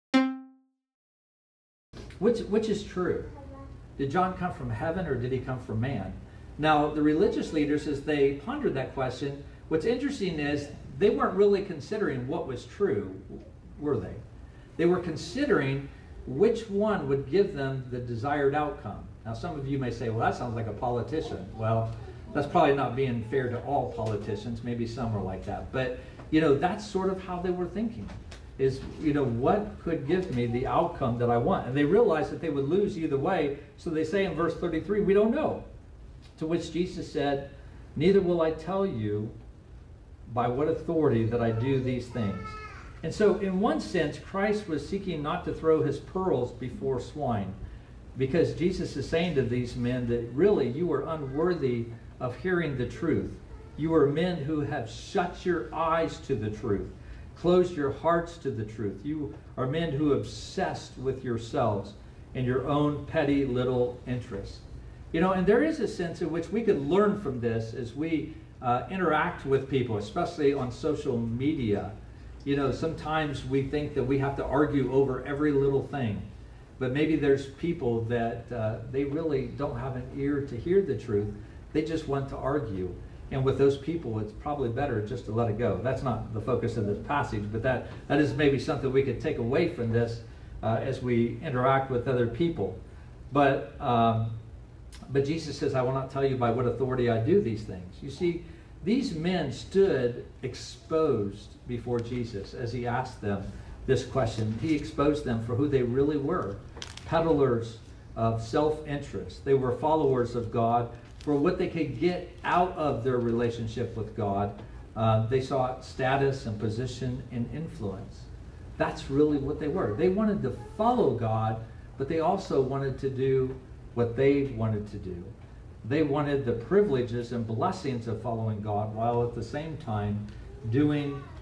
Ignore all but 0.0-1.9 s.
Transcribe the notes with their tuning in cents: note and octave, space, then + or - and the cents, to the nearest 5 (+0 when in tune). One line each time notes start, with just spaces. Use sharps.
C4 +10